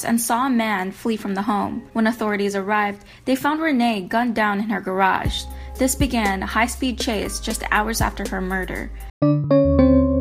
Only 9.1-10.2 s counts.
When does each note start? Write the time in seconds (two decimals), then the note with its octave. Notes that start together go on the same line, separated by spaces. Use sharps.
9.22 D3 D4 D5
9.44 D3
9.51 C#4 C#5
9.65 D#2
9.79 C4 C5
9.86 D#2